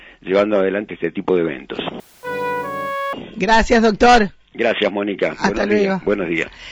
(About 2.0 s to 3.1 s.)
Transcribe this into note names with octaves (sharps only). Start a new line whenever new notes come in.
F#2 D3 G3 B4
C#5